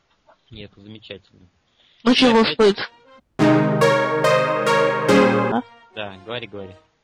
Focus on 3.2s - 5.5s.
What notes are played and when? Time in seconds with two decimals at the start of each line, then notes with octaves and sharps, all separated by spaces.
3.39 C3 D#3 G#3 D#4
3.81 A#4 C#5
4.24 C5 D#5
4.66 A#4 C#5
5.09 A#2 G3 C#4 G#4 C5